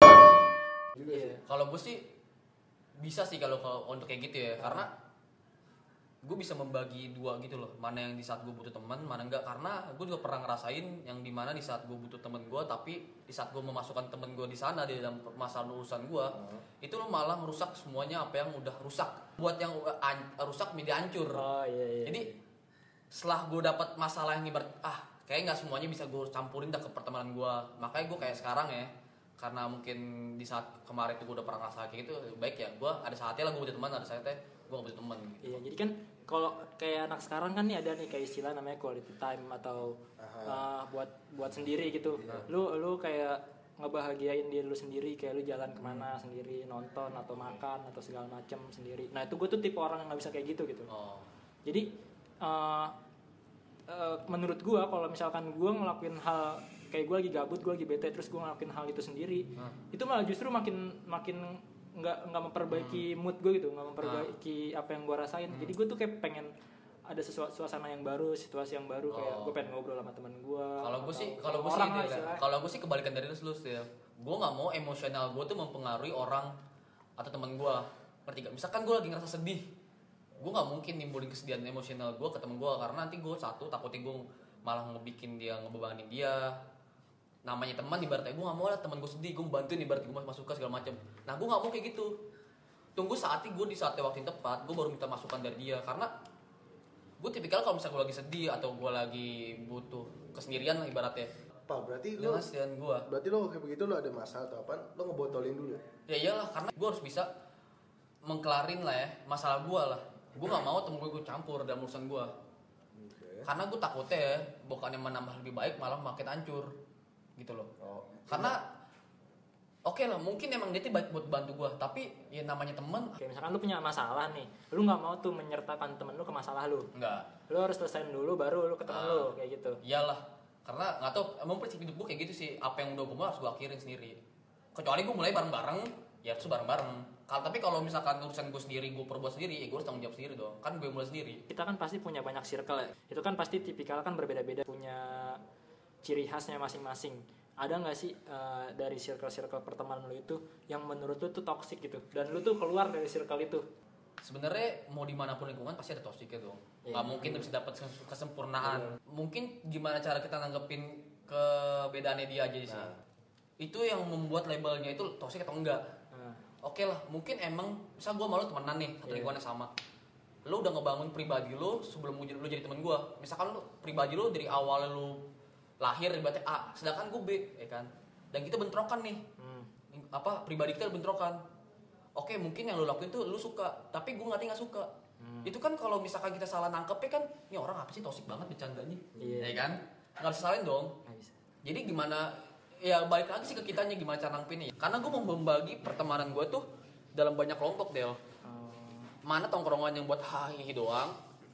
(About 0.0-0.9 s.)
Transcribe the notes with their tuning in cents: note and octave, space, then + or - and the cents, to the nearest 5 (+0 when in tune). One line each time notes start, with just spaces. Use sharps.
D5 +25 C#6 +0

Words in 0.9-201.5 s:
juga Iya. sih Kalau gue sih bisa sih kalau kalau untuk kayak gitu ya, karena gue bisa membagi dua gitu loh, mana yang di saat gue butuh teman, mana enggak. Karena gue juga pernah ngerasain yang di mana di saat gue butuh teman gue, tapi di saat gue memasukkan teman gue di sana di dalam masalah urusan gue, itu lo malah merusak semuanya apa yang udah rusak. Buat yang rusak menjadi hancur. Oh iya iya. Jadi setelah gue dapat masalah yang ibarat ah kayak nggak semuanya bisa gue campurin dah ke pertemanan gue makanya gue kayak sekarang ya karena mungkin di saat kemarin itu gue udah pernah ngerasa kayak gitu baik ya gue ada saatnya lah gue butuh teman ada saatnya gue gak butuh teman gitu. Iya, jadi kan kalau kayak anak sekarang kan nih ada nih kayak istilah namanya quality time atau uh, buat buat sendiri gitu. Lu lu kayak ngebahagiain diri lu sendiri kayak lu jalan ke mana sendiri nonton atau makan atau segala macam sendiri. Nah itu gue tuh tipe orang yang nggak bisa kayak gitu gitu. Oh. Jadi eh, eh, menurut gue kalau misalkan gue ngelakuin hal kayak gue lagi gabut gue lagi bete terus gue ngelakuin hal itu sendiri itu malah justru makin makin nggak nggak memperbaiki mood gue gitu nggak memperbaiki apa yang gue rasain. Jadi gue tuh kayak pengen ada sesuatu suasana yang baru situasi yang baru kayak Oh. gue pengen ngobrol sama temen gue kalau gue sih kalau gue sih kalau gue sih kebalikan dari lu sih. Gue nggak mau emosional gue tuh mempengaruhi orang atau teman gue ngerti gak misalkan gue lagi ngerasa sedih gue nggak mungkin nimbulin kesedihan emosional gue ke temen gue karena nanti gue satu takutnya gue malah ngebikin dia ngebebanin dia namanya teman ibaratnya gue gak mau lah teman gue sedih gue bantuin ibaratnya gue masuk suka segala macam nah gue nggak mau kayak gitu. Tunggu saatnya gue di saatnya waktu yang tepat gue baru minta masukan dari dia. Karena gue tipikal kalau misalnya gue lagi sedih atau gue lagi butuh kesendirian lah ibaratnya. Pak, berarti lu kesedihan gue berarti lo kayak begitu lo ada masalah atau apa? Lo ngebotolin dulu. ya? Iyalah karena gue harus bisa mengkelarin lah ya masalah gue lah. Gue nggak mau temen gue campur dalam urusan gue Oke. karena gue takutnya ya bukannya menambah lebih baik malah makin hancur gitu loh. Oh. karena oke lah mungkin emang dia tuh baik buat bantu gue tapi ya namanya temen. Kayak misalkan lu punya masalah nih lu nggak mau tuh menyertakan temen lu ke masalah lu. Enggak lu harus selesaiin dulu baru lu ke temen Ah. lu kayak gitu. iyalah. Karena nggak tau emang prinsip hidup gue kayak gitu sih. Apa yang udah gue mau harus gue akhirin sendiri. Kecuali gue mulai bareng-bareng ya harus bareng-bareng. Kalau tapi kalau misalkan urusan gue sendiri gue perbuat sendiri ya gue harus tanggung jawab sendiri dong. Kan gue mulai sendiri. Kita kan pasti punya banyak circle ya. Itu kan pasti tipikal kan berbeda-beda. Punya ciri khasnya masing-masing. Ada nggak sih eh, dari circle-circle pertemanan lu itu yang menurut lu tuh toxic gitu? Dan lu tuh keluar dari circle itu? Sebenarnya mau di mana pun lingkungan pasti ada toksiknya dong Iya. nggak mungkin bisa dapat kes- kesempurnaan. Mungkin gimana cara kita nanggepin kebedaannya dia aja sih. Itu yang membuat labelnya itu toksik atau enggak? Nah, oke lah mungkin emang misal gue malu temenan nih satu Iya. lingkungan yang sama. Lu udah ngebangun pribadi lu sebelum lu jadi- lu jadi temen gue misalkan lu pribadi lu dari awal lu lahir ibaratnya A sedangkan gue B ya kan? Dan kita bentrokan nih. Hmm. apa pribadi kita bentrokan. Oke mungkin yang lu lakuin tuh lu suka tapi gue nggak nggak suka. Hmm. itu kan kalau misalkan kita salah nangkepnya kan ini orang apa sih? Tosik banget bercandanya. Iya. ya kan? Nggak bisa salahin dong. Bisa. Jadi gimana ya balik lagi sih ke kitanya gimana cara nangkepinnya karena gue mau membagi pertemanan gue tuh dalam banyak kelompok Del. Oh, mana tongkrongan yang buat hahihi doang